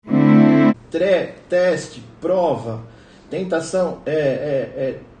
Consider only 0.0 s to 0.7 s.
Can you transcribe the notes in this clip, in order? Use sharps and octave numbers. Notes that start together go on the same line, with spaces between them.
D3 A3 C4 E4